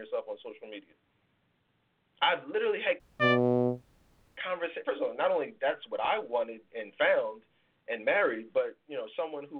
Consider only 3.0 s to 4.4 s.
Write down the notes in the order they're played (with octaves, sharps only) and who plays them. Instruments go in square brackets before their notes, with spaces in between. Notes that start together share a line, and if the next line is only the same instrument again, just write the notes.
[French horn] B2 [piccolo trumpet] D5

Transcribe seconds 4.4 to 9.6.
conversations. First of all, not only that's what I wanted and found and married, but you know, someone who